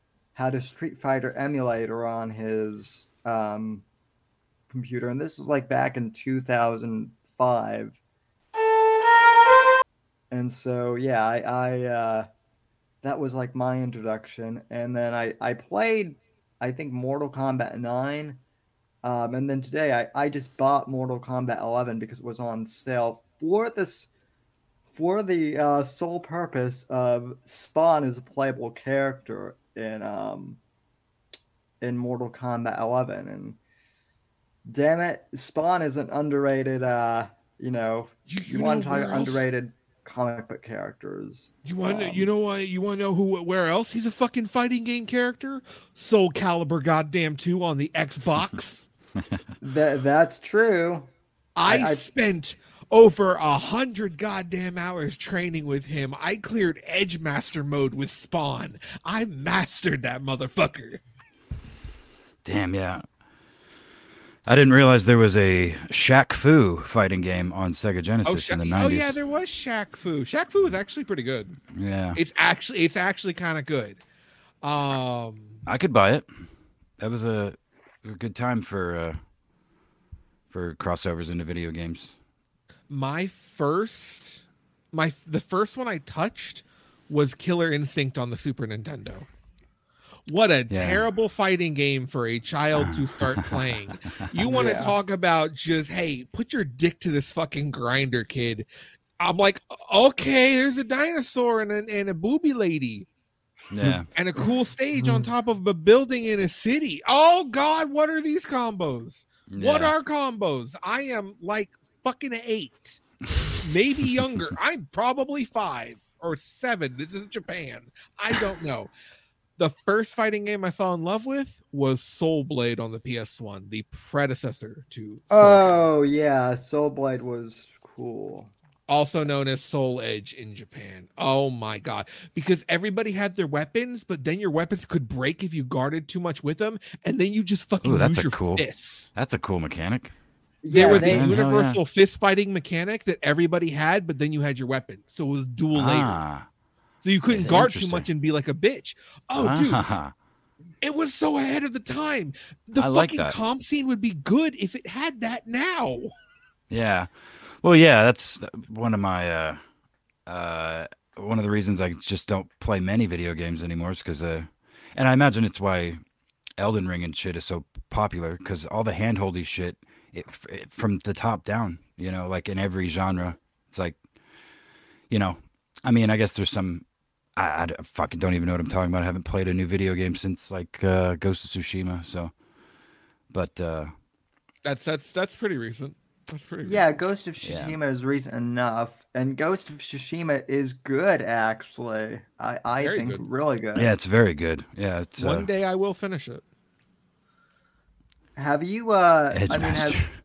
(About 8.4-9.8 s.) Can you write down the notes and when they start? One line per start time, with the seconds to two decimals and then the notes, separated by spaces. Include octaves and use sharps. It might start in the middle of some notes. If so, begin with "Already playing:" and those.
8.56 A4
9.02 A#4
9.48 C5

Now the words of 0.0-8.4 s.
had a Street Fighter emulator on his um computer, and this was like back in 2005.